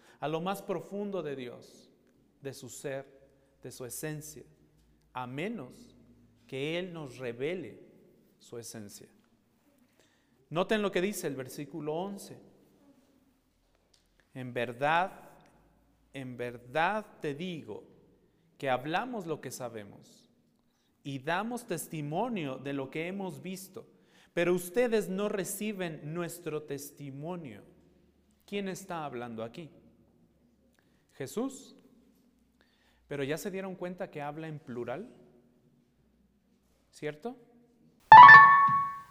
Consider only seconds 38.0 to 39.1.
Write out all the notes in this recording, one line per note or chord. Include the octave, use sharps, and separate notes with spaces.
A5
B5
C#6
A6
C#6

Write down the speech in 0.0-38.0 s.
a lo más profundo de Dios, de su ser, de su esencia, a menos que Él nos revele su esencia. Noten lo que dice el versículo 11. En verdad, en verdad te digo que hablamos lo que sabemos y damos testimonio de lo que hemos visto, pero ustedes no reciben nuestro testimonio. ¿Quién está hablando aquí? Jesús. Pero ya se dieron cuenta que habla en plural, ¿cierto?